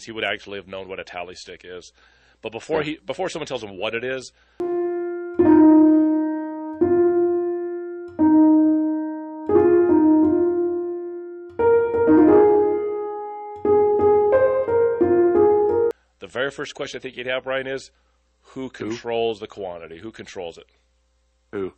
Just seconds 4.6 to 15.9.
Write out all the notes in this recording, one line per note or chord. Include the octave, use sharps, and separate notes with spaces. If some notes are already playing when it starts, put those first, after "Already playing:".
Already playing: F4
F4
D#4
F4
D#4
G#4
F4
D#4
F4
A#4
A#4
D#4
F4
G#4
G#4
G#4
C5
A#4
F4
G#4
A#4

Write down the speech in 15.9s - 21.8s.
the very first question I think he'd have, Brian, is who controls the quantity? Who controls it? Who?